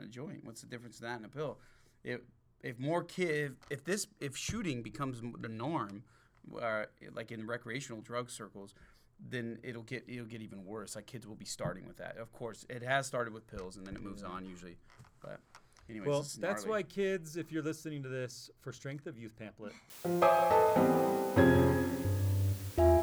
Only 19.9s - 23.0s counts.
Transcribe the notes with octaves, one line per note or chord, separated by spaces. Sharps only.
F3
C5 C#5 E5 G#5 D6 D#6
A4 B4 D#5 A5
E3 G3 B3 C4
F2 C3 C#4 G#4 C5 G#6
G2
E2 F4 E5 G#5